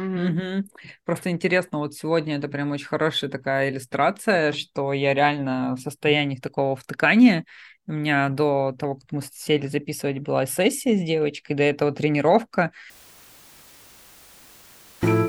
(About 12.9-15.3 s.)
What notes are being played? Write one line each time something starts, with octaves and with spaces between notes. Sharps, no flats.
A2 F3 E4 A4 D7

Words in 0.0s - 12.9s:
Угу. Угу. Просто интересно, вот сегодня это прям очень хорошая такая иллюстрация, что я реально в состоянии такого втыкания. У меня до того, как мы сели записывать, была сессия с девочкой, до этого тренировка.